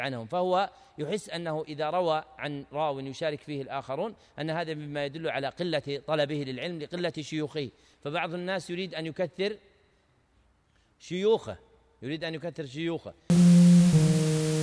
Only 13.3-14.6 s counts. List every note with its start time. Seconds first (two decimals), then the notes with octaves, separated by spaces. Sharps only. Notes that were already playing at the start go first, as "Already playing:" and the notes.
Already playing: F3
13.93 D#3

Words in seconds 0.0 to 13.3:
عنهم فهو يحس أنه إذا روى عن راو يشارك فيه الآخرون أن هذا مما يدل على قلة طلبه للعلم لقلة شيوخه. فبعض الناس يريد أن يكثر شيوخه يريد أن يكثر شيوخه.